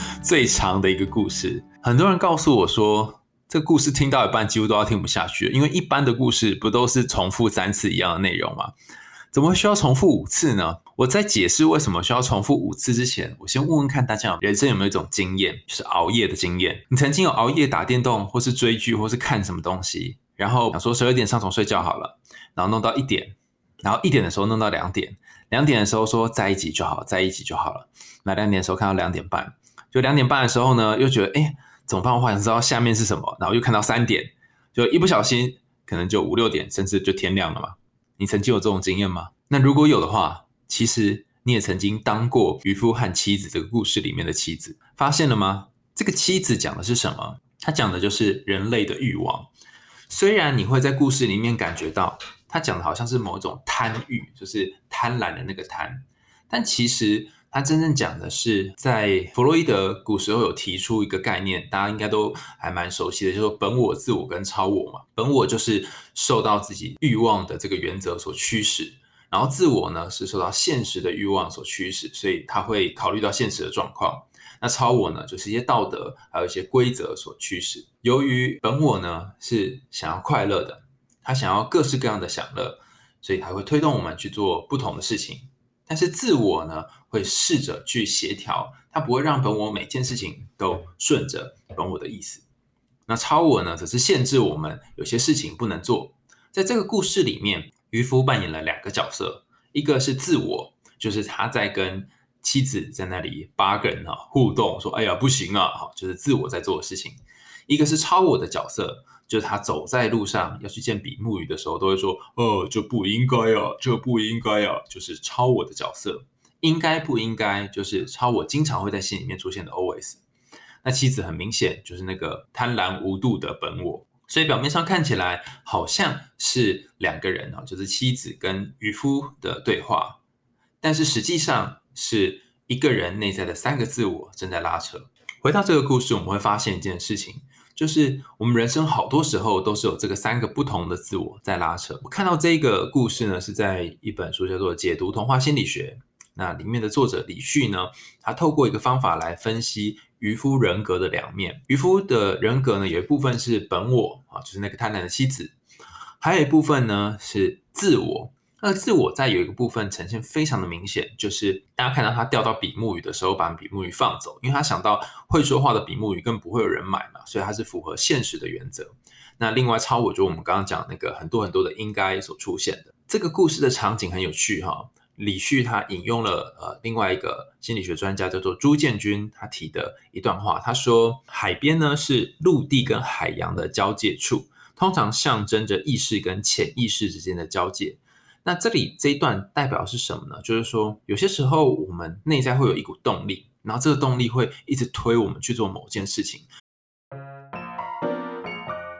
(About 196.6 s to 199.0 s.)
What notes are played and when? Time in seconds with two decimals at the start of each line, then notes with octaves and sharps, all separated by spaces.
197.12 C#3
197.53 A#1 E7
197.78 F5 A#5 B5 C#6
198.02 F3 B3 C4 D4 A#4 D5
198.44 A#1 G#3 C#7 F7
198.67 F2 D#5 D6 F#6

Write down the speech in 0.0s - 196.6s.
最长的一个故事。很多人告诉我说，这个故事听到一半几乎都要听不下去，因为一般的故事不都是重复三次一样的内容吗？怎么会需要重复五次呢？我在解释为什么需要重复五次之前，我先问问看大家人生有没有一种经验，就是熬夜的经验。你曾经有熬夜打电动，或是追剧，或是看什么东西，然后想说十二点上床睡觉好了，然后弄到一点，然后一点的时候弄到两点，两点的时候说在一起就好，在一起就好了。那两点的时候看到两点半，就两点半的时候呢，又觉得哎怎么办？我好想知道下面是什么，然后又看到三点，就一不小心可能就五六点，甚至就天亮了嘛。你曾经有这种经验吗？那如果有的话，其实你也曾经当过渔夫和妻子这个故事里面的妻子，发现了吗？这个妻子讲的是什么？他讲的就是人类的欲望。虽然你会在故事里面感觉到他讲的好像是某种贪欲，就是贪婪的那个贪，但其实。他真正讲的是，在弗洛伊德古时候有提出一个概念，大家应该都还蛮熟悉的，就是本我、自我跟超我嘛。本我就是受到自己欲望的这个原则所驱使，然后自我呢是受到现实的欲望所驱使，所以他会考虑到现实的状况。那超我呢，就是一些道德还有一些规则所驱使。由于本我呢是想要快乐的，他想要各式各样的享乐，所以他会推动我们去做不同的事情。但是自我呢，会试着去协调，它不会让本我每件事情都顺着本我的意思。那超我呢，则是限制我们有些事情不能做。在这个故事里面，渔夫扮演了两个角色，一个是自我，就是他在跟妻子在那里八个人啊互动，说：“哎呀，不行啊！”哈，就是自我在做的事情。一个是超我的角色。就是他走在路上要去见比目鱼的时候，都会说：“哦，这不应该啊，这不应该啊。”就是超我的角色，应该不应该？就是超我经常会在心里面出现的 OS。那妻子很明显就是那个贪婪无度的本我，所以表面上看起来好像是两个人啊，就是妻子跟渔夫的对话，但是实际上是一个人内在的三个自我正在拉扯。回到这个故事，我们会发现一件事情。就是我们人生好多时候都是有这个三个不同的自我在拉扯。我看到这个故事呢，是在一本书叫做《解读童话心理学》，那里面的作者李旭呢，他透过一个方法来分析渔夫人格的两面。渔夫的人格呢，有一部分是本我啊，就是那个贪婪的妻子，还有一部分呢是自我。那自我在有一个部分呈现非常的明显，就是大家看到他钓到比目鱼的时候，把比目鱼放走，因为他想到会说话的比目鱼更不会有人买嘛，所以他是符合现实的原则。那另外超我，就我们刚刚讲那个很多很多的应该所出现的这个故事的场景很有趣哈。李旭他引用了呃另外一个心理学专家叫做朱建军他提的一段话，他说海边呢是陆地跟海洋的交界处，通常象征着意识跟潜意识之间的交界。那这里这一段代表是什么呢？就是说，有些时候我们内在会有一股动力，然后这个动力会一直推我们去做某件事情。